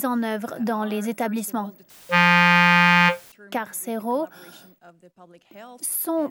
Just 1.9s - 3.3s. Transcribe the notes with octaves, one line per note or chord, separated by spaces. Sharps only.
F3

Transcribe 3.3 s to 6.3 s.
carcéraux sont